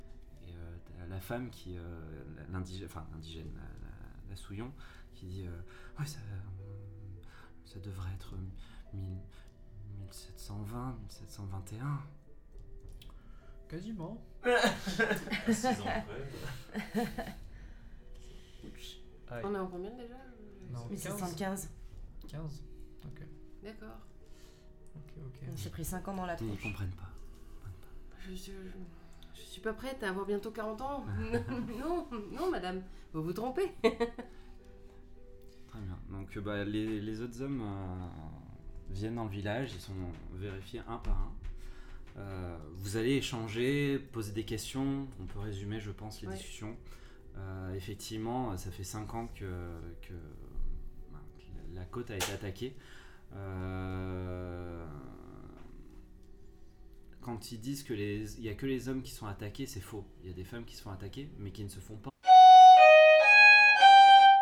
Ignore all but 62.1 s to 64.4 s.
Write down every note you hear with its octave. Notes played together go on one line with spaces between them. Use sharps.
F#5
D#5
G#5
G5